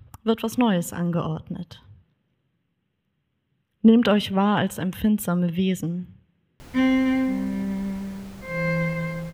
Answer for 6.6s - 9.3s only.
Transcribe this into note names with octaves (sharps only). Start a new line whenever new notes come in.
C4
G3
E3 C5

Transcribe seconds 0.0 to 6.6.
wird was Neues angeordnet. Nehmt euch wahr als empfindsame Wesen.